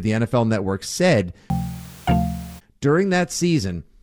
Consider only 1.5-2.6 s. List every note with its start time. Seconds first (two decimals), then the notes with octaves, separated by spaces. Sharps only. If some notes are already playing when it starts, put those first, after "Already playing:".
Already playing: D2 C3 F3 A3 G5
2.07 D2 C3 F3 A3 F5